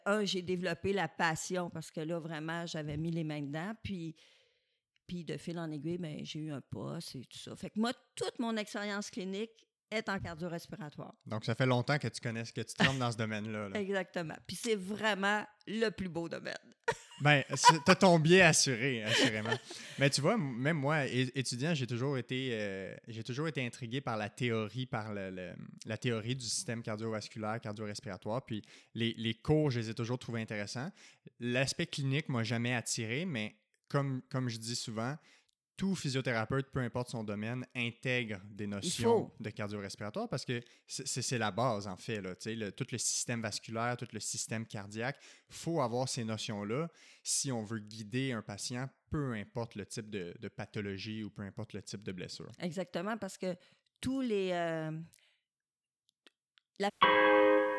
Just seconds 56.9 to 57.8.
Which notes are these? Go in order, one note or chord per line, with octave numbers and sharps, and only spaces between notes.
D#4 G#4 C5 B5 C#6